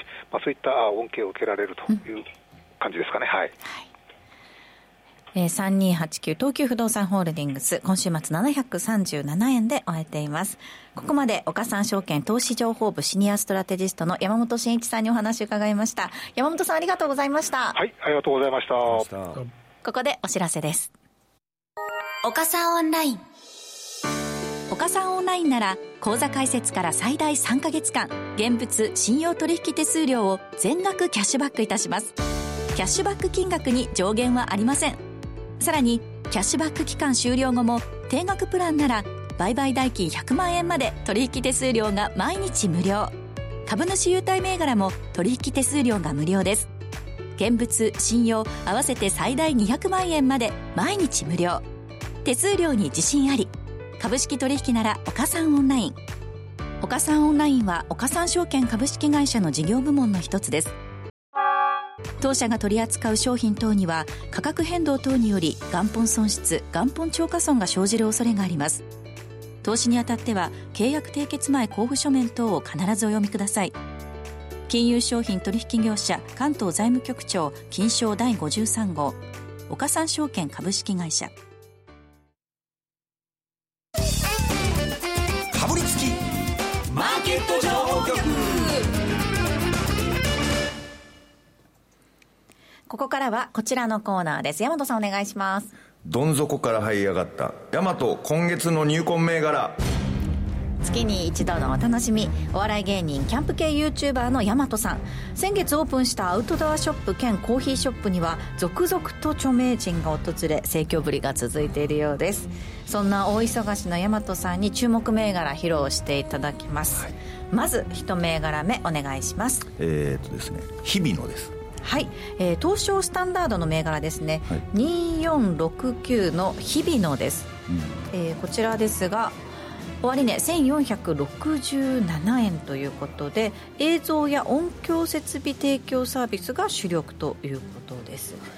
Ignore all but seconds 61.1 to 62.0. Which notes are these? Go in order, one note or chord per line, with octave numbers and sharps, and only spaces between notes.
C#4 G4 G#5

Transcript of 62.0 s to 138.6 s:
当社が取り扱う商品等には価格変動等により元本損失元本超過損が生じる恐れがあります。投資にあたっては契約締結前交付書面等を必ずお読みください。金融商品取引業者関東財務局長金賞第53号。岡三証券株式会社。ここからはこちらのコーナーです。山本さんお願いします。どん底から這い上がった。大和今月の入魂銘柄。月に一度のお楽しみ。お笑い芸人キャンプ系 YouTuber の大和さん。先月オープンしたアウトドアショップ兼コーヒーショップには続々と著名人が訪れ盛況ぶりが続いているようです。そんな大忙しの大和さんに注目銘柄披露していただきます、はい、まず一銘柄目お願いします。えー、っとですね日々のです はい、えー、東証スタンダードの銘柄ですね、はい、2469の日々のです、うん、えー、こちらですが 終値1467円ということで映像や音響設備提供サービスが主力ということです。